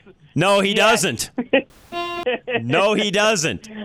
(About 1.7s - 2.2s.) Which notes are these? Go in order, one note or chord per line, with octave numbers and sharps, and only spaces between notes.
F4